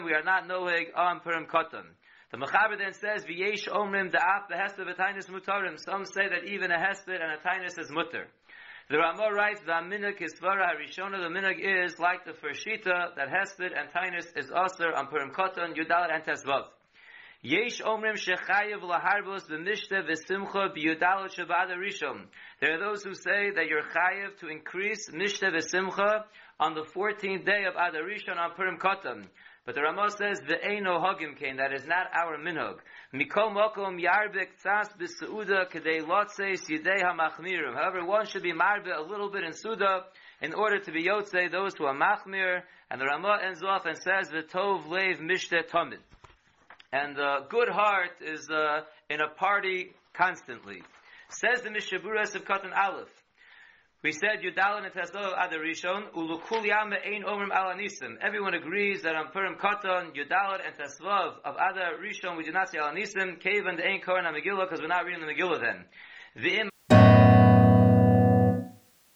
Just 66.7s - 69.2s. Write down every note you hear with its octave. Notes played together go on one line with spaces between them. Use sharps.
F#2 A2 B3 D#5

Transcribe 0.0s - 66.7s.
we are not knowing on Purim Katan. The Mechaber then says, V'yesh omrim da'af behesper v'tainis mutarim. Some say that even a hesper and a tainis is mutter. The Ramah writes, V'aminig is svara harishona. The minig is like the first shita, that hesper and tainis is aser on Purim Katan, Yudal and Tesvav. Yesh omrim shechayev laharbos b'mishte v'simcha b'yudalot shabbat rishon. There are those who say that you're chayev to increase mishte v'simcha on the 14th day of Adar Rishon on Purim Katan. But the Ramah says the Eino Hagim came. That is not our minhag. Mikol Mokom Yarbek Tzas B'Seuda Kedei Lotzeis Yidei HaMachmirim. However, one should be marbe a little bit in Suda in order to be Yotze those who are Machmir. And the Ramah ends off and says the Tov Lev Mishte Tomid. And the good heart is uh, in a party constantly. Says the Mishaburas of Katan Aleph. We said Yudalin and Teslov Adarishon ulukul yame ein omrim alanisim. Everyone agrees that on Purim Katan, Yudalin and Teslov of Adar Rishon we do not say alanisim. Cave and the Ein Koran Megillah because we're not reading the Megillah then. V'im